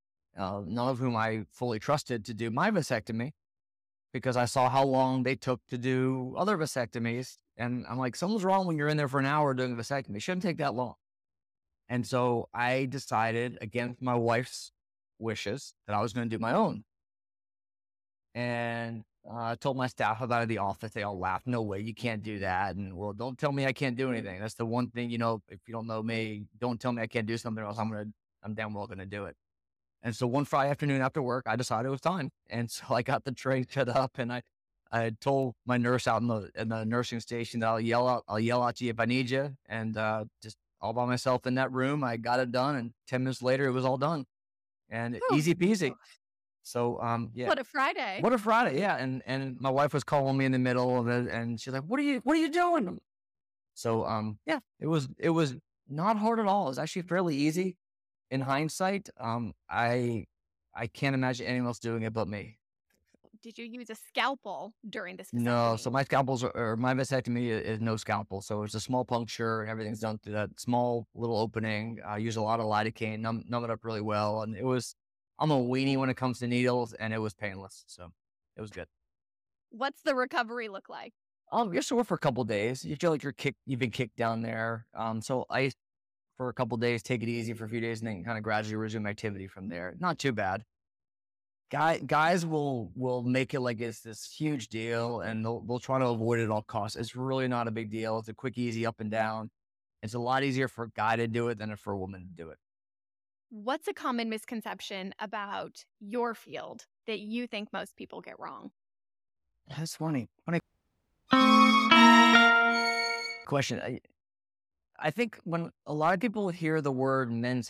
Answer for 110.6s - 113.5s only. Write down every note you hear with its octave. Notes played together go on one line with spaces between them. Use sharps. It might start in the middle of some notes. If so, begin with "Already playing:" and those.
A3 C4 C#6 D#6
A#3 E4 A#5 A#6
A#4 F5
C#7